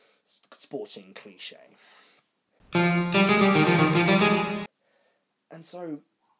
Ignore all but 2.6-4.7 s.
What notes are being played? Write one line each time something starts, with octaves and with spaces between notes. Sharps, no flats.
F3
G3
G#3
G3
D#3
F3
D#3
F3
G3
G#3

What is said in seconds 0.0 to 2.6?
sporting cliche.